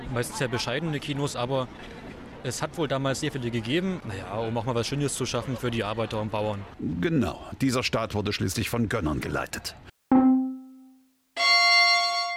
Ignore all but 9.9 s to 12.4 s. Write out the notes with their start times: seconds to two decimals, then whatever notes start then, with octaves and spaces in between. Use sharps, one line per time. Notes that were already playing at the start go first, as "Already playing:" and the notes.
10.12 C4
11.36 F5 C#6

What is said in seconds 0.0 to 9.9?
Meistens sehr bescheidene Kinos, aber es hat wohl damals sehr viele gegeben, naja, um auch mal was Schönes zu schaffen für die Arbeiter und Bauern. Genau, dieser Staat wurde schließlich von Gönnern geleitet.